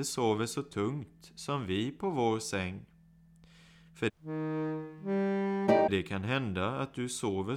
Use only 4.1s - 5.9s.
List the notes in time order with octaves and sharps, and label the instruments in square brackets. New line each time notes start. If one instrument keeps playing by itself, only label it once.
[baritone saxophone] D#3
G3
[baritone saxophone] A2 [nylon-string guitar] D#4 G4 D5